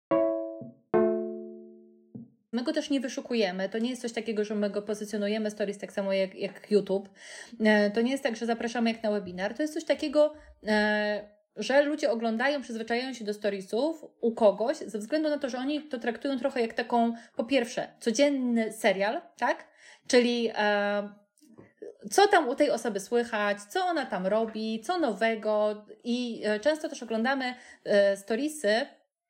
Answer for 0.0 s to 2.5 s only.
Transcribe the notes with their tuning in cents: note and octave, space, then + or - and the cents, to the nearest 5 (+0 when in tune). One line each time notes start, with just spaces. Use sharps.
E4 +0 C#5 +0
A3 -10 F4 +35